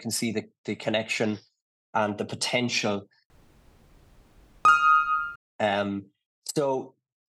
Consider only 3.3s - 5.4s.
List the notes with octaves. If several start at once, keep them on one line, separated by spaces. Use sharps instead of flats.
D#6 F6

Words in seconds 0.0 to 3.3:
can see the, the connection and the potential.